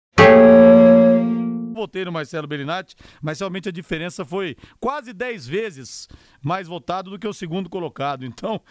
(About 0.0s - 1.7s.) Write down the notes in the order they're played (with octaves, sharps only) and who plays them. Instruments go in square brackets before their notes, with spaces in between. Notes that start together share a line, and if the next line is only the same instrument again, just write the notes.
[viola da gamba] F3 A#3 [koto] A3 G4 G#4 [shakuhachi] C#5